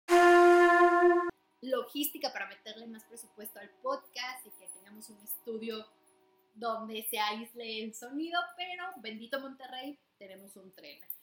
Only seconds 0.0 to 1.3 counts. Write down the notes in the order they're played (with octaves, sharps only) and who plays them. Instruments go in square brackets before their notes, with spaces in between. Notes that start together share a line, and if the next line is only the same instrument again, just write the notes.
[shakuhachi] F4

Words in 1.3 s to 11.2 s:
logística para meterle más presupuesto al podcast y que tengamos un estudio donde se aísle el sonido, pero bendito Monterrey, tenemos un tren.